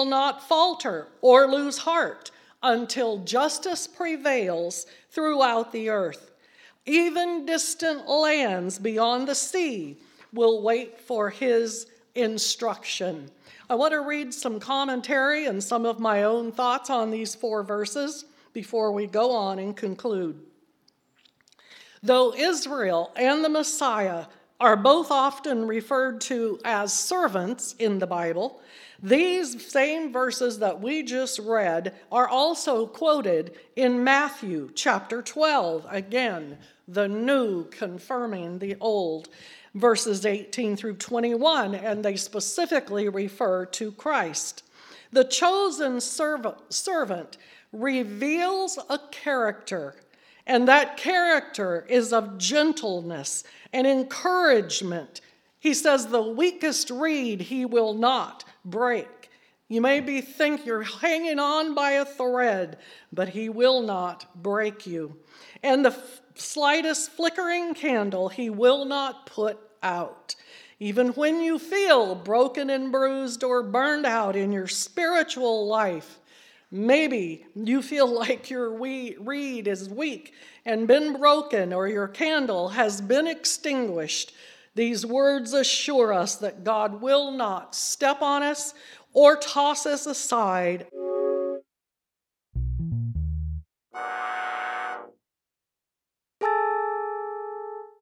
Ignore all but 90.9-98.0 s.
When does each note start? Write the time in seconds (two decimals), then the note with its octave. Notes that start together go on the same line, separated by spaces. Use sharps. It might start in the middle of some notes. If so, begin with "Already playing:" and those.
90.91 C#4 F#4 G#4 C#5
92.55 B1
92.79 E3
92.92 A#2
93.15 D#2
93.94 B1 G2 A#2 F#5
96.41 G#4 A4 G#5 A5 E6 A6